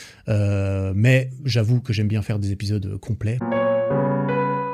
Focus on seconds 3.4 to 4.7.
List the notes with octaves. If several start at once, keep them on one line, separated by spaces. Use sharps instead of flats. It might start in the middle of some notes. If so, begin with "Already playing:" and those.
Already playing: A#2 F#3 B3
C#5
C#3 G3 B3
B4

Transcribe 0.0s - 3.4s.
euh, mais j'avoue que j'aime bien faire des épisodes complets.